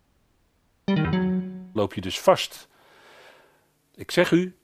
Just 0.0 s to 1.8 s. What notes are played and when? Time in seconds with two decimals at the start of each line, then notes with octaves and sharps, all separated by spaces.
0.88 G3
0.96 D#3
1.05 E2
1.13 F#3